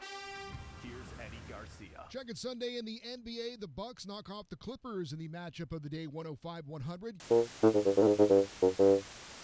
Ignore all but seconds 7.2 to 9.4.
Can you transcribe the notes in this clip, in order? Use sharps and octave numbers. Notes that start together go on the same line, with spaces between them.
A#2
A2
G#2
G2
G2
A2
G#2
G#2
G2
F#2
G2